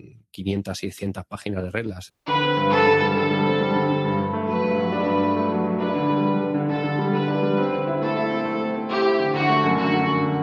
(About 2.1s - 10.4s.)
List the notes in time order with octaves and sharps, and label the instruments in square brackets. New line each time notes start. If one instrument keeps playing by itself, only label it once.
[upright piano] D3 [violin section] B4
[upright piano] C4
G2
[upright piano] G2 [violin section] A4
[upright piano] D3
G3
[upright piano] D3 [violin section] A4
[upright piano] G3
C4
G3
D3
D3
G2
G2
A3
[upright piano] F#3 [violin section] B4
[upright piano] G2
F#3
D4
G2
A3
A3
F#3
F#3
[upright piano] D4 [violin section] B4
[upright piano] D3
G3
G3
D3
D3
[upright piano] D3 [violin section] A4
[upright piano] D3
G3
[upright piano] D3 [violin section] B4
[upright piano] D4
G3
C4
D3
E4
[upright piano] A3 [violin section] A4
[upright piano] E4
C4
A3
C4
C4
[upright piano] E4 [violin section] G4
[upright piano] E4
D3
[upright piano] D3 [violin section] F#4
[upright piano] A3
F#2
[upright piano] D3 [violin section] F#4
[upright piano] D3
F#2
D3